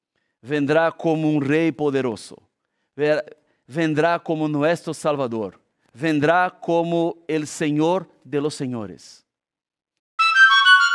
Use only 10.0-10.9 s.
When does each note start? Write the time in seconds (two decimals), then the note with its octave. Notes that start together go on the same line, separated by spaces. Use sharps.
10.19 E6
10.35 G6
10.50 C#6
10.65 F#6
10.79 F6